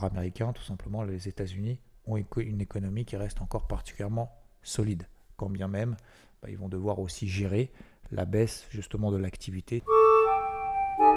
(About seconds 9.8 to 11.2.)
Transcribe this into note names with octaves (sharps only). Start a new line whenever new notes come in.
A4 C#6 D6
G5
G5
D#4 G4 A4 G#5